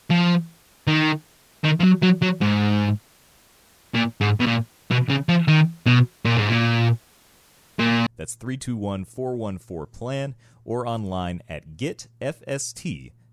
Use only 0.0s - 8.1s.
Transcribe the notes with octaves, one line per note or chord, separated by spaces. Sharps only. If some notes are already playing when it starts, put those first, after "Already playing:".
F3
D#3
D#3
F3
F#3
F#3
F#3
G#2
A#2
G#2
B2
A#2
B2
C#3
F3
D#3
B2
A#2
G#2
A#2
A#2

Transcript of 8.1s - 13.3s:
That's 321 414 plan or online at getfst.com.